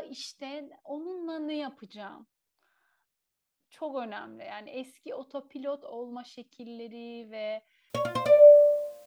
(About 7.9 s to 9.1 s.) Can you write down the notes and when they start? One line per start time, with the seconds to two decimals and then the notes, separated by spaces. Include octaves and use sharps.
7.95 C#5
8.05 F4
8.15 C5
8.26 D5